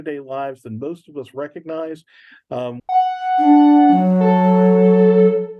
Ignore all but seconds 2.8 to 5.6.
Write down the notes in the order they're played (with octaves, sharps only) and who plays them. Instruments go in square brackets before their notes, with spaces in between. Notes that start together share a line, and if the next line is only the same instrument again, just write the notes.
[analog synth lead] F#5
[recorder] D4
F#3
[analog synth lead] A4